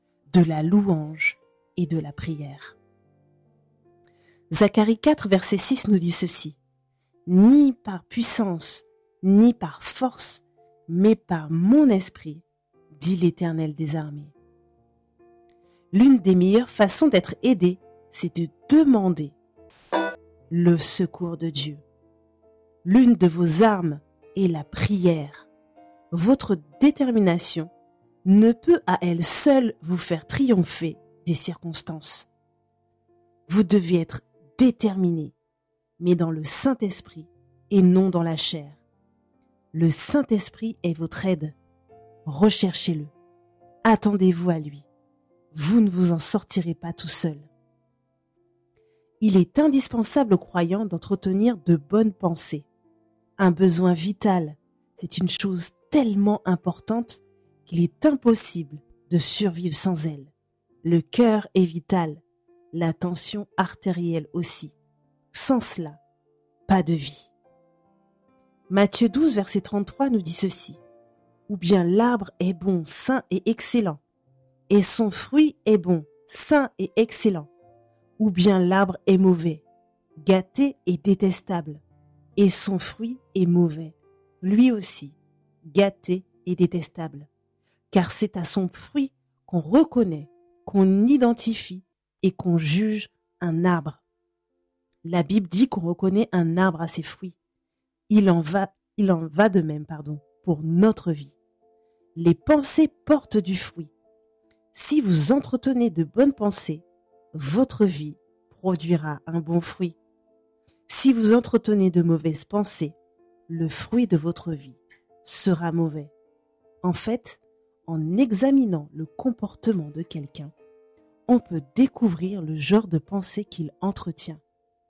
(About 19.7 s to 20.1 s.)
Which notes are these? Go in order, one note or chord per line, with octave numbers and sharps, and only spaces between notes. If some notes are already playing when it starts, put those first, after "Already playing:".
G3 E4 B4 D5